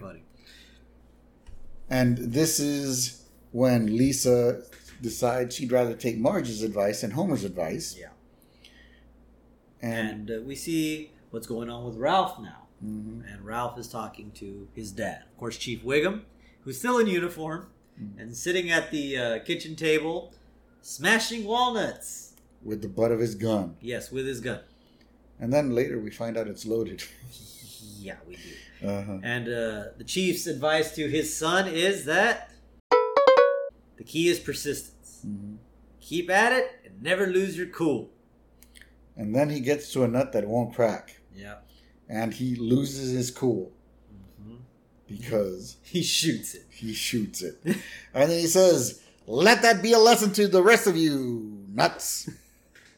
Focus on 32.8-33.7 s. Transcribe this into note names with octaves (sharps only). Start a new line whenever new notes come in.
A4 B4
C#5
C5
B4 C#5